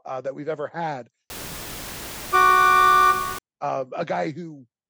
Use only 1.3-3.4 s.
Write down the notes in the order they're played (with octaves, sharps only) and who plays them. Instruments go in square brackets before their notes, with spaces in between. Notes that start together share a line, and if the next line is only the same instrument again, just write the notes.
[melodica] F#4 D6